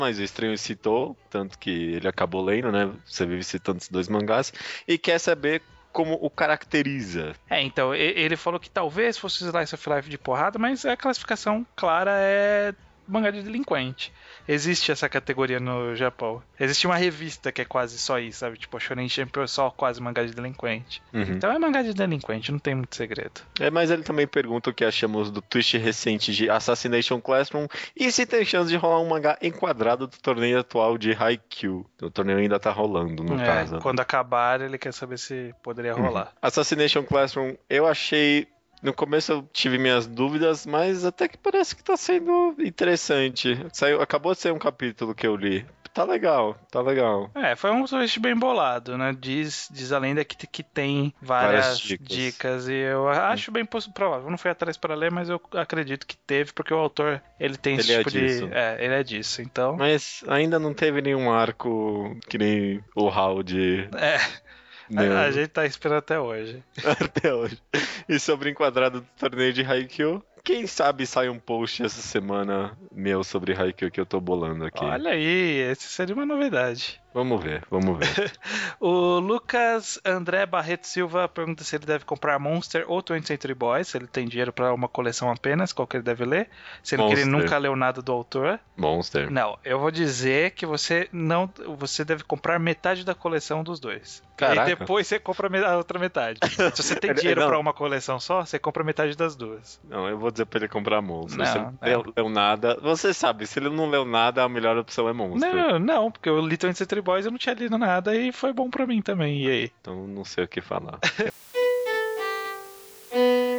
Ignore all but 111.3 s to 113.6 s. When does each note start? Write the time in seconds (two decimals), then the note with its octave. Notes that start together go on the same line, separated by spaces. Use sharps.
111.54 B4
111.86 A4
112.18 G4
113.12 B3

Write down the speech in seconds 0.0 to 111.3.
mas o estranho citou, tanto que ele acabou lendo, né? Você vive citando esses dois mangás, e quer saber como o caracteriza. É, então, ele falou que talvez fosse Slice of Life de porrada, mas a classificação clara é mangá de delinquente. Existe essa categoria no Japão. Existe uma revista que é quase só isso, sabe? Tipo, a Shonen Champion é só quase mangá de delinquente. Uhum. Então é mangá de delinquente, não tem muito segredo. É, mas ele também pergunta o que achamos do twist recente de Assassination Classroom e se tem chance de rolar um mangá enquadrado do torneio atual de Haikyuu. O torneio ainda tá rolando, no é, caso. Quando acabar, ele quer saber se poderia rolar. Uhum. Assassination Classroom, eu achei no começo eu tive minhas dúvidas, mas até que parece que tá sendo interessante. Saiu, acabou de ser um capítulo que eu li. Tá legal, tá legal. É, foi um twist bem bolado, né? Diz, diz a lenda que, que tem várias, várias dicas. dicas. e eu acho bem provável. Não fui atrás para ler, mas eu acredito que teve, porque o autor ele tem ele esse é tipo disso. de. É, ele é disso, então. Mas ainda não teve nenhum arco que nem o Hal de. É. A, a, gente tá esperando até hoje. até hoje. E sobre o enquadrado do torneio de Haikyuu, quem sabe sai um post essa semana meu sobre Haikyuu que eu tô bolando aqui. Olha aí, esse seria uma novidade. Vamos ver, vamos ver. o Lucas André Barreto Silva pergunta se ele deve comprar Monster ou 20th Century Boys, se ele tem dinheiro para uma coleção apenas, qual que ele deve ler, sendo Monster. que ele nunca leu nada do autor. Monster. Não, eu vou dizer que você não, você deve comprar metade da coleção dos dois. Caraca. E depois você compra a outra metade. se você tem dinheiro para uma coleção só, você compra metade das duas. Não, eu vou dizer para ele comprar Monster. Não, se ele é. leu nada, você sabe, se ele não leu nada, a melhor opção é Monster. Não, não, porque o Little Century Boys eu não tinha lido nada e foi bom para mim também. E aí? Então não sei o que falar.